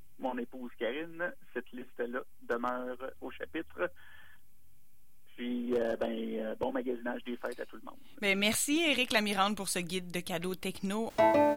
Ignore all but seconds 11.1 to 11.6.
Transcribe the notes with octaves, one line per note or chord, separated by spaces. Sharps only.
A3 E4
A3 D4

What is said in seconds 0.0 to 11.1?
mon épouse Karine, cette liste-là demeure au chapitre. Puis, euh, ben, euh, bon magasinage des fêtes à tout le monde. Ben, merci, Éric Lamirande, pour ce guide de cadeaux techno.